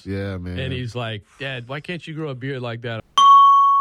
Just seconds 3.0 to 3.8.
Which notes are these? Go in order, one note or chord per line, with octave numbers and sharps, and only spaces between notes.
C#6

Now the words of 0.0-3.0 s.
Yeah, man. And he's like, Dad, why can't you grow a beard like that?